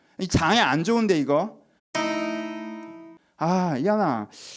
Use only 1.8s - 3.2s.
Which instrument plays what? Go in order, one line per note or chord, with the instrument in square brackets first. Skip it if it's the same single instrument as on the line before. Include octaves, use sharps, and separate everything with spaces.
[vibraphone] A3 [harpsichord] D#4 [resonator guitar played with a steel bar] E4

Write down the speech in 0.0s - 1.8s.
이 장에 안 좋은데, 이거.